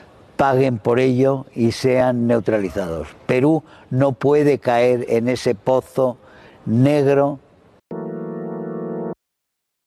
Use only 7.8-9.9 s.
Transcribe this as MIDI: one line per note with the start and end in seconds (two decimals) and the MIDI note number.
7.91 9.13 52
7.91 9.13 54
7.91 9.13 57
7.91 9.13 58